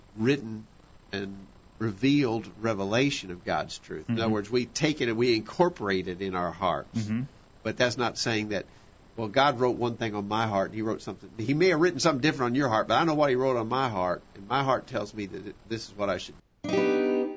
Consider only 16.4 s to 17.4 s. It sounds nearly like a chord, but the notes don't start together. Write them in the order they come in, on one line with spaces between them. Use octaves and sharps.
D4 D#4 G4 B3